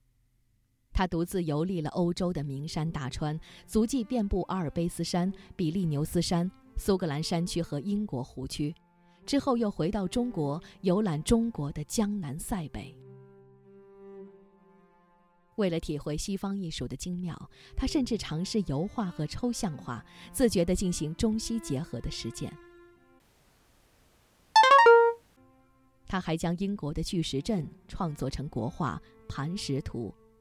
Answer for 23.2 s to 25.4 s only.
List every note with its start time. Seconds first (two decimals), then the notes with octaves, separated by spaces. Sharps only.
24.56 A5
24.63 C5
24.71 C#5
24.78 A#5
24.86 A#4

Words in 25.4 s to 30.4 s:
他还将英国的巨石阵创作成国画《磐石图》。